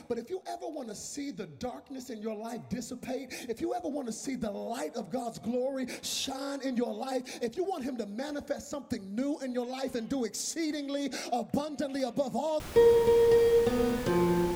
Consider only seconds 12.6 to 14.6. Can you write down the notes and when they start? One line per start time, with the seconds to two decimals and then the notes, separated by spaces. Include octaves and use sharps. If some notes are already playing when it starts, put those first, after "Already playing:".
12.76 A#4
13.07 A#4
13.31 A#4
13.66 B3
14.06 F3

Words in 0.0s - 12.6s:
But if you ever want to see the darkness in your life dissipate, if you ever want to see the light of God's glory shine in your life, if you want Him to manifest something new in your life and do exceedingly abundantly above all